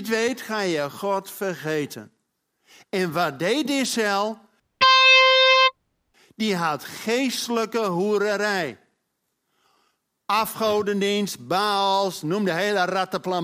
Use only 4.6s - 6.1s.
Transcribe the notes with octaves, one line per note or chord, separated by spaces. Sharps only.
C5